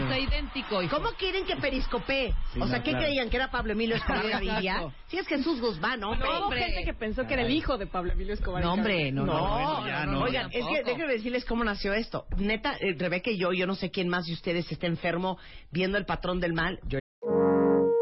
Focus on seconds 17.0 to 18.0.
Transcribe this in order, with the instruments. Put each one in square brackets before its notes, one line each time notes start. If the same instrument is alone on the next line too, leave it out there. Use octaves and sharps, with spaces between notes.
[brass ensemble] F#2 C#3 G#3 C#4 A#4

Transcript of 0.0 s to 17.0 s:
Está idéntico, hijo. ¿Cómo quieren que periscopee? Sí, o sea, no, ¿qué claro. creían? ¿Que era Pablo Emilio Escobar. Gaviria? Sí, es Jesús Guzmán, ¿no? No, hubo gente que pensó que era el hijo de Pablo Emilio Escobar. No, hombre, no, no. No, no. Oigan, es que déjenme decirles cómo nació esto. Neta, eh, Rebeca y yo, yo no sé quién más de ustedes está enfermo viendo el patrón del mal. Yo